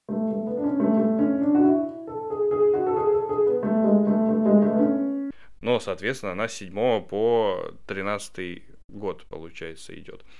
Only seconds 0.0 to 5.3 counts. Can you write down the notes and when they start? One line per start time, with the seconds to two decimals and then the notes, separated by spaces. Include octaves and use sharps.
0.09 A3
0.31 A3
0.47 B3
0.57 D4
0.64 C#4
0.80 A3
0.97 A3
1.19 C#4
1.41 D4
1.55 F#4
1.64 E4
2.07 A4
2.30 G#4
2.51 G#4
2.74 F#4
2.87 A4
2.97 G#4
3.12 A4
3.29 G#4
3.46 B3
3.63 A3
3.84 G#3
4.07 A3
4.29 A3
4.46 G#3
4.62 A3
4.71 B3
4.79 C#4